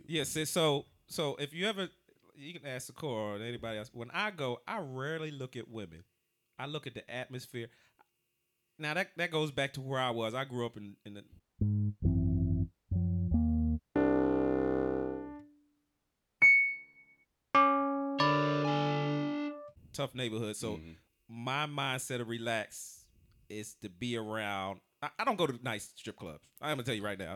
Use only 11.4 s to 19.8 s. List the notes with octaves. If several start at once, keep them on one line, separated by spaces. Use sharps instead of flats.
G#2
G#1 F#2 E3 C4
F#2 F3
D#2 A#3
C2 D4
C#7
C#4 D6
D3 A#4 C#5 D5 B5
D4 G#5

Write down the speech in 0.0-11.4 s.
Yes. so- so so if you ever you can ask Sakura or anybody else. When I go, I rarely look at women. I look at the atmosphere. Now that that goes back to where I was. I grew up in, in a